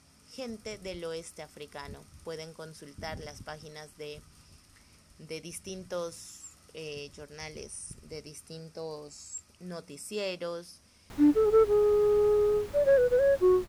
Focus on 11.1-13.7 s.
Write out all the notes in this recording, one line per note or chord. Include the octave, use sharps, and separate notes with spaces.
D4
A4
G#4
A4
G#4
D5
C#5
B4
B4
C#5
F#4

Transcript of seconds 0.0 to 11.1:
gente del oeste africano. Pueden consultar las páginas de, de distintos eh, jornales, de distintos noticieros